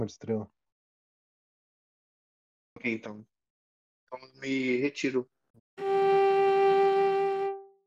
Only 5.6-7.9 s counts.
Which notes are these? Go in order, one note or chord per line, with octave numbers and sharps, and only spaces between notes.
G4